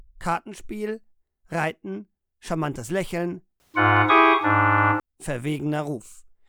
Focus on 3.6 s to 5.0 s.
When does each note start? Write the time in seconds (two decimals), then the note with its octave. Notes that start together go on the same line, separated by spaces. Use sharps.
3.76 G#2 F4 F#5
4.09 E4 G4 G#4 C#6 D#6
4.43 G#2 D4